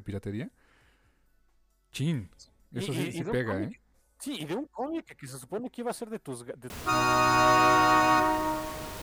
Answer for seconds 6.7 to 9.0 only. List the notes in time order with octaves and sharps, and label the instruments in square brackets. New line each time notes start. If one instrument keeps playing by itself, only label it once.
[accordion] B2 D#6 F6 [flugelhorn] D#4 [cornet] F#4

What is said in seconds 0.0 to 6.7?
piratería, chin, eso sí, pega, ¿eh? Sí, y de un cómic que se supone que iba a ser de tus, de